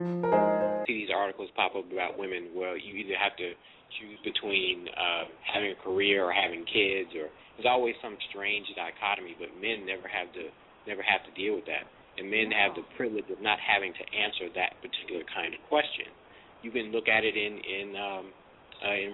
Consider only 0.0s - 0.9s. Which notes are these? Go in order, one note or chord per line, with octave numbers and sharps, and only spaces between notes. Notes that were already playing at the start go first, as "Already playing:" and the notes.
Already playing: F3
A#4
G#3 D#4 G#4 C5
C5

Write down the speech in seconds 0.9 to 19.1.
see these articles pop up about women. Well, you either have to choose between uh, having a career or having kids, or there's always some strange dichotomy. But men never have to never have to deal with that, and men have the privilege of not having to answer that particular kind of question. You can look at it in in um, uh, in